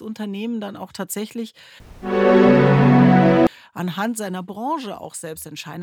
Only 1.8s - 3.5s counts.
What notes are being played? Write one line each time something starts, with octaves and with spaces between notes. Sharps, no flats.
G3 B3 F#4 A4 C#5
C#3 F#3 B3
F#3 B3 E4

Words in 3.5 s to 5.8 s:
anhand seiner Branche auch selbst entscheiden.